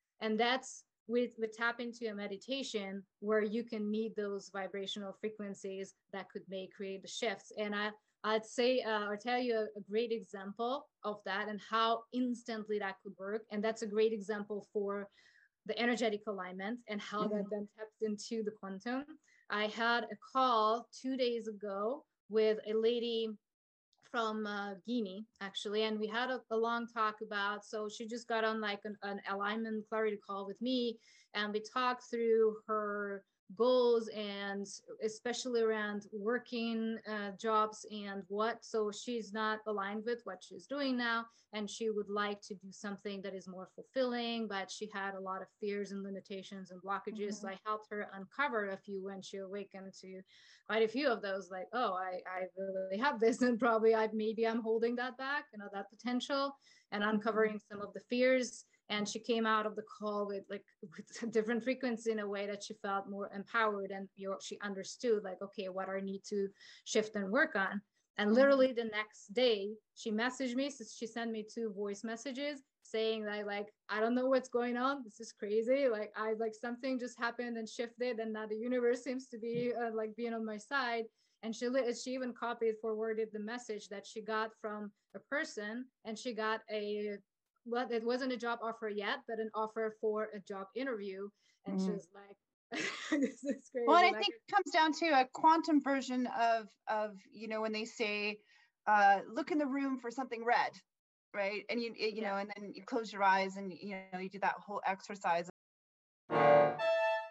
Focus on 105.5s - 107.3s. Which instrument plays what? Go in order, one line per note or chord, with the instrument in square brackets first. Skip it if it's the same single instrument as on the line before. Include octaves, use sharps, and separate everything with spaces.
[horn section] F#2 A#2 D3 D#3 F3
E5 A5